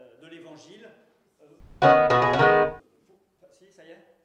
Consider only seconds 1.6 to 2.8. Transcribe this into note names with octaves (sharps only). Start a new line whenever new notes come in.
D#3 B3 C#4 F#4
B2 B3 F#4
G#4
C#4 F#4
D#3 G#3 B3